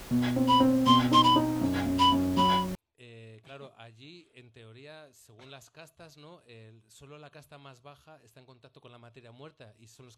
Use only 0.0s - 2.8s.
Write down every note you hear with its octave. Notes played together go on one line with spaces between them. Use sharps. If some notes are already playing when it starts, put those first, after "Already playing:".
B2
C4
B5
C4
B2 C6
D#4 C6
B5
D#4
F#2
F#2
B5
F#2
F#3 B5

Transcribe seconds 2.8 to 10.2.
eh, claro, allí, en teoría, según las castas, ¿no? Solo la casta más baja está en contacto con la materia muerta y son los